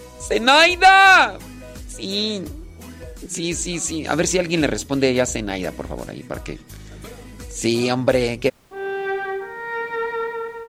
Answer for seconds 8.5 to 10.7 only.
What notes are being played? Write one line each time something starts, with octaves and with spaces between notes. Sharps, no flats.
G4
A#4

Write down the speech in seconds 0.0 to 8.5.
Zenaida. Sí. Sí, sí, sí. A ver si alguien le responde a Zenaida, por favor, ahí, para que. Sí, hombre, qué